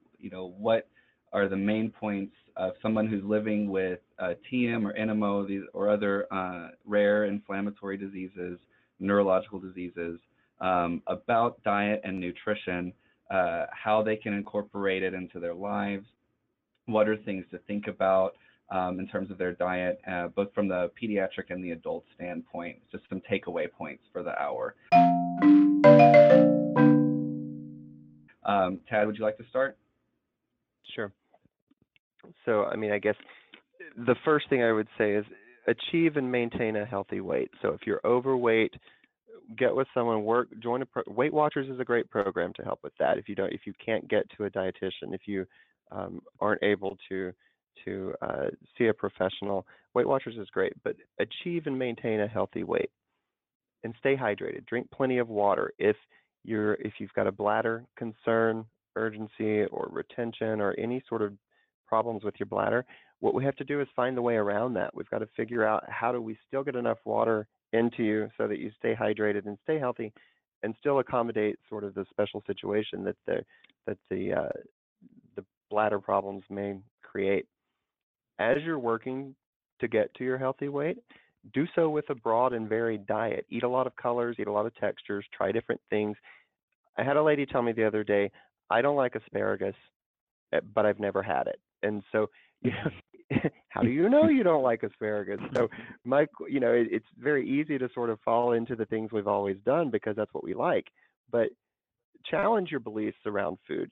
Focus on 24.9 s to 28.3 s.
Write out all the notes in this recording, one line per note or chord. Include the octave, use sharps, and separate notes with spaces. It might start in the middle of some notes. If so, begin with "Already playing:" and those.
F3 C4 F5
G3 D4
D3 A#3 D4 D5
F5
D5
F3 A#3 D4 C5
D3 A#3 D4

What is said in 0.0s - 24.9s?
you know what are the main points of someone who's living with uh, TM or NMO or other uh, rare inflammatory diseases, neurological diseases, um, about diet and nutrition, uh, how they can incorporate it into their lives, what are things to think about um, in terms of their diet, uh, both from the pediatric and the adult standpoint, just some takeaway points for the hour.